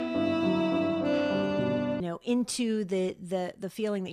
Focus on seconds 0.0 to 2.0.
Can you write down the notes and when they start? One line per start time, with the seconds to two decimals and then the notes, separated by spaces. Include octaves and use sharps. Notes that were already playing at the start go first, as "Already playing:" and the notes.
Already playing: B3 E4
0.14 G2
0.43 F#3
0.72 G2
1.01 C4 D4
1.30 G3
1.58 B2